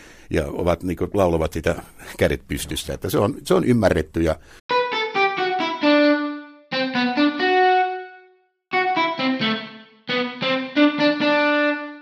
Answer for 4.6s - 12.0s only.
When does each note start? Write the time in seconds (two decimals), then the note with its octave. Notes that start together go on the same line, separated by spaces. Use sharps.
4.71 B4
4.93 A4
5.15 G4
5.38 F#4
5.60 E4
5.83 D4
6.72 C4
6.95 B3
7.17 D4
7.40 F#4
8.74 F#4
8.97 E4
9.19 C4
9.42 A3
10.09 B3
10.42 C4
10.76 D4
10.99 D4
11.21 D4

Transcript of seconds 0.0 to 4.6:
ja ovat, niin laulavat sitä kädet pystyssä. Että se, on, se on ymmärretty ja